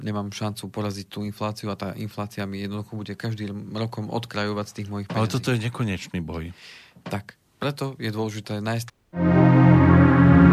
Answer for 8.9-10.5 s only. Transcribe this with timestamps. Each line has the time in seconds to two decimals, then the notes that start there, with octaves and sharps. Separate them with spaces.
9.12 F2 C3 F3 D#4
9.66 C#4
10.20 D#2 C#3 F3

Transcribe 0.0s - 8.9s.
nemám šancu poraziť tú infláciu a tá inflácia mi jednoducho bude každým rokom odkrajovať z tých mojich Ale peniazí. toto je nekonečný boj. Tak, preto je dôležité nájsť